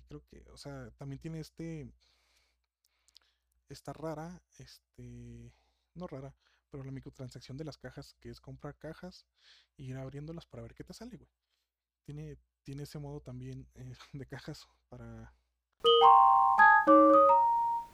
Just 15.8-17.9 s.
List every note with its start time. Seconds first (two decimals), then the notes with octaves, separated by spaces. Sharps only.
15.84 A#4 D#6 F#7 G7
16.01 G5 A#5 C6 C#6
16.58 G#5 A5 D#6 G#6
16.87 D#4 C#5 D6
17.10 C#5 D#6
17.29 A#5